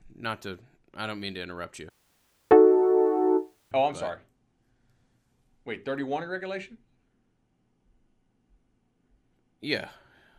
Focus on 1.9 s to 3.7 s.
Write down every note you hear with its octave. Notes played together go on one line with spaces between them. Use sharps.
D#4 F#4 A4